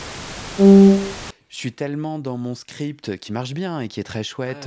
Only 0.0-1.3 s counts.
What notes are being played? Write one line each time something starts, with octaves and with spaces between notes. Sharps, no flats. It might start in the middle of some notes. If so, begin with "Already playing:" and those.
G3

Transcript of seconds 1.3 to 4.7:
je suis tellement dans mon script qui marche bien et qui est très chouette.